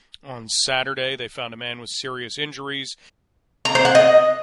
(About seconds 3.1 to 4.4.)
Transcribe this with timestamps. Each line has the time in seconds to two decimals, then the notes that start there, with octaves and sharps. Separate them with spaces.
3.65 A#5
3.75 C5
3.85 F#5
3.95 D#5